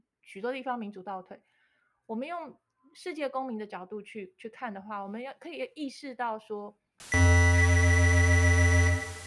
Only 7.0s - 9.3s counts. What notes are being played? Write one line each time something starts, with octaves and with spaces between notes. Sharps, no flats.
F2 B6